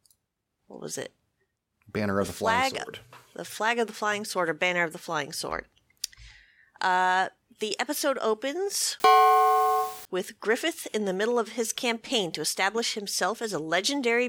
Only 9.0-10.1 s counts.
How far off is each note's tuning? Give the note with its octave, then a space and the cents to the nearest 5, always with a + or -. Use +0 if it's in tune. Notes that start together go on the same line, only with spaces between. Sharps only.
A4 -20 F#5 +15 C6 +45